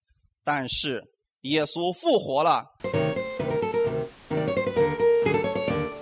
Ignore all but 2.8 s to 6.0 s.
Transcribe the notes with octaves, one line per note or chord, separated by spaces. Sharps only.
C5
D2 C3 D#3 C#5
C5
D2 C3 D#3 B4
A#4
A4
A#4
D2 C3 D#3
D2 C3 D#3
D5
C#5
C5
B4
D#2 D3 A#4
A#4
D#2 D3 G#4
A4
C#5
C#5
D#2 D3 D5